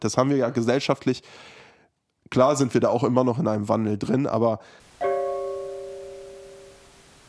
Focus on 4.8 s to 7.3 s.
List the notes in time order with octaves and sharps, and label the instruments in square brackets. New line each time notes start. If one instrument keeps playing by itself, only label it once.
[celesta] G4 C#5 D5 F5